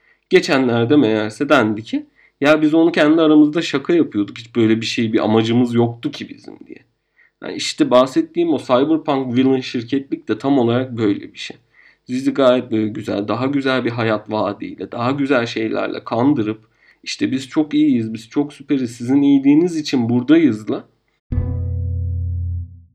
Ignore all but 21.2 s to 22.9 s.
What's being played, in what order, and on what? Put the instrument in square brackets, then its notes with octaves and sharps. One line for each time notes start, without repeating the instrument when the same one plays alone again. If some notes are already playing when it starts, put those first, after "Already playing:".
[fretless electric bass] F2 B2 B3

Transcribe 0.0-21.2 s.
Geçenlerde meğerse dendi ki ya biz onu kendi aramızda şaka yapıyorduk. Hiç böyle bir şey bir amacımız yoktu ki bizim diye. Yani işte bahsettiğim o Cyberpunk Villain şirketlik de tam olarak böyle bir şey. Sizi gayet böyle güzel, daha güzel bir hayat vaadiyle, daha güzel şeylerle kandırıp işte biz çok iyiyiz, biz çok süperiz, sizin iyiliğiniz için buradayızla